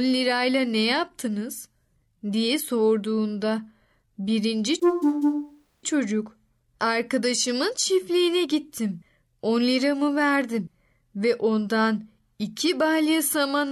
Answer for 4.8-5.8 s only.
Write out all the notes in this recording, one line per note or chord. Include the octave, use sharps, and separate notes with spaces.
F4
D4
D4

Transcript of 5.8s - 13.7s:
çocuk, arkadaşımın çiftliğine gittim, on liramı verdim ve ondan iki balya saman